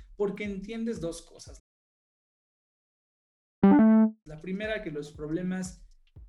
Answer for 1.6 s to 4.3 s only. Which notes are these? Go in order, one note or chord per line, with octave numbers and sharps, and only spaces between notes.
G3
D4
A3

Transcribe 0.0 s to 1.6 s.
porque entiendes dos cosas.